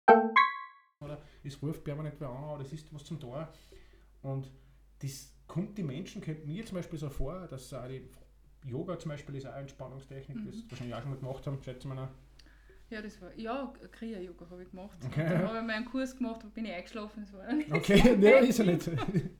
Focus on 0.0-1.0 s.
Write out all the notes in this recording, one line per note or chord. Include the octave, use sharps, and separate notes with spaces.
A3 A#3 A4 G5
C6 C#6 G#6 B6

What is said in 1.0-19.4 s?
oder es ruft permanent wer an oder es ist was zum Tor. Und das kommt die Menschen, kommt mir zum Beispiel so vor, dass auch die Yoga zum Beispiel ist auch eine Entspannungstechnik, das Mhm. sie wahrscheinlich auch schon mal gemacht haben, schätze ich mal. Ja, das war, ja, Kriya-Yoga habe ich gemacht. Okay. Dann habe ich mal einen Kurs gemacht, da bin ich eingeschlafen. Das war Okay, ne, ist ja nicht.